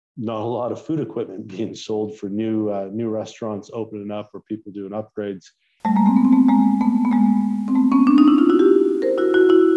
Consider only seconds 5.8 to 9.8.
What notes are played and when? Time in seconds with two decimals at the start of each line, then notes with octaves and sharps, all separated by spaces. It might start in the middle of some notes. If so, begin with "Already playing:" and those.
5.85 G3 A3
5.96 G#3 A#3
6.06 A#3 C4
6.17 B3
6.25 C4
6.33 A3 B3
6.48 G#3 A#3
6.81 A3 B3
7.05 B3
7.12 G#3 A#3
7.68 C4
7.75 A3 B3
7.92 B3 C#4
8.07 C4 D4
8.18 C#4 D#4
8.28 D4 E4
8.38 D#4 F4
8.49 E4 F#4
8.59 F4 G4
9.02 A#4 C5
9.18 E4 F#4
9.34 E4 F#4
9.49 E4 F#4